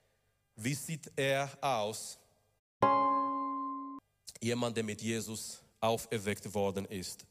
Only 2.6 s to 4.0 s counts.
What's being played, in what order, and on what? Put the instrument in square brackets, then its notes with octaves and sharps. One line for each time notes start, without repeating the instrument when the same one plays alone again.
[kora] C#4 [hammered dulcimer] C6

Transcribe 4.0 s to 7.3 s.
jemand, der mit Jesus auferweckt worden ist.